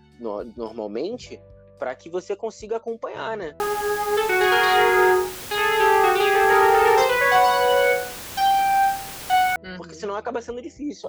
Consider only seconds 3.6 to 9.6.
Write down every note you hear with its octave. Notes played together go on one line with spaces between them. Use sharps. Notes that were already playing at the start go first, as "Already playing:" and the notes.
Already playing: G#4
A4
F#4
G#4
A#4
G#4
G#4
A4
G#4
G4
F#4
G4
G#4
A4
A#4
A#4
A4
A#4
C5
B4
C#5
F#5
F#5
G5
F#5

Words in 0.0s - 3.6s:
no, normalmente para que você consiga acompanhar, né?